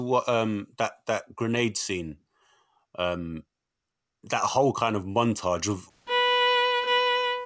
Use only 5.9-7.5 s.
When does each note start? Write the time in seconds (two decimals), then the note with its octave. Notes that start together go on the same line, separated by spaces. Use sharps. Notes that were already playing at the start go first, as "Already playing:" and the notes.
6.09 B4
6.86 B4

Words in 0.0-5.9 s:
what um that that grenade scene um that whole kind of montage of